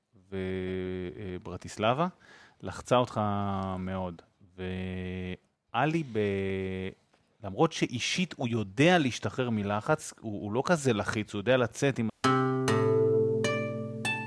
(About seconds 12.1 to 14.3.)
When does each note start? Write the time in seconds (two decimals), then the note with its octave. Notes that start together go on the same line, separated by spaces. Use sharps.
12.24 C3
12.68 A2
13.44 D5
14.05 A5